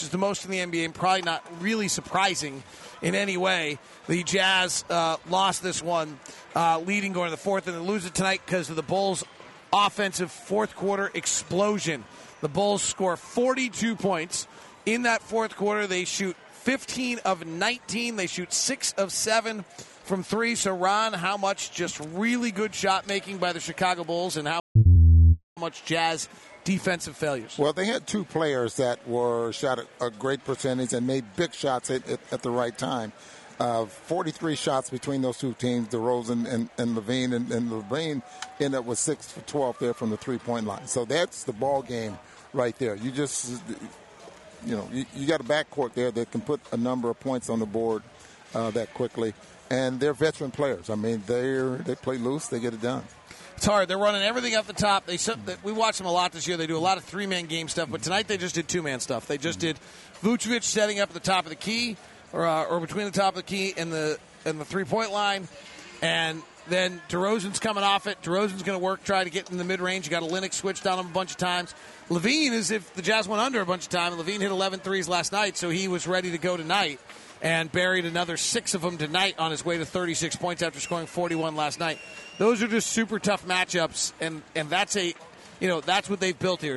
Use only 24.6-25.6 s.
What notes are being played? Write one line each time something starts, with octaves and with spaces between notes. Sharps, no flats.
A2
F2
E2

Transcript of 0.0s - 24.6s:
is the most in the NBA, and probably not really surprising in any way, the Jazz uh, lost this one, uh, leading going to the fourth, and they lose it tonight because of the Bulls' offensive fourth quarter explosion. The Bulls score 42 points. In that fourth quarter, they shoot 15 of 19. They shoot 6 of 7 from 3. So, Ron, how much just really good shot making by the Chicago Bulls and how